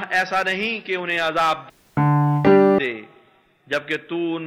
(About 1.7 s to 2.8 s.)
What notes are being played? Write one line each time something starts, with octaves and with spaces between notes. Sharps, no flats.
D3
G3 D4 G4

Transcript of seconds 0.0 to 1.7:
ایسا نہیں کہ انہیں عذاب